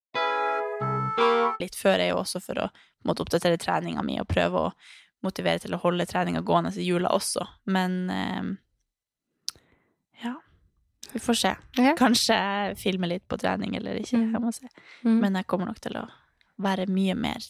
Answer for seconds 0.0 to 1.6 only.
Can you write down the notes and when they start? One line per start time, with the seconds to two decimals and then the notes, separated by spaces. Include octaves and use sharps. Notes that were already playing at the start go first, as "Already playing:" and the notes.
0.15 C#4 E4 G#4 B4 E5 G#5
0.81 C2 A4
1.18 A#3 G4 B5 C#6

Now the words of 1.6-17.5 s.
litt før, er jo også for å måtte oppdatere treninga mi og prøve å motivere til å holde treninga gående i jula også, men eh, Ja. Vi får se. Kanskje jeg filmer litt på trening eller ikke. Mm. Jeg må se. Mm. Men jeg kommer nok til å være mye mer